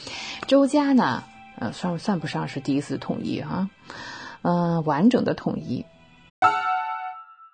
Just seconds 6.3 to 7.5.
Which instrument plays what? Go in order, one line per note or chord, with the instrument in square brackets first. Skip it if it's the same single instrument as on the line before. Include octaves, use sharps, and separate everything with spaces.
[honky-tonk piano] F#5 A5 E6 F6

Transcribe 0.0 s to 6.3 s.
周家呢，呃，算算不上是第一次统一哈，嗯，完整的统一。